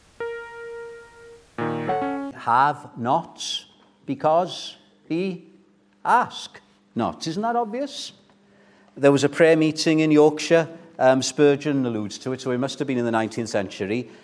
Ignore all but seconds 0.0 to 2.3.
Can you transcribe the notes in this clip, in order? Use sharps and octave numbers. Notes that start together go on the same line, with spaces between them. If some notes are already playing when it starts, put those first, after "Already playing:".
A#4
A#2 D#3
A4 C#5 F#5
C#4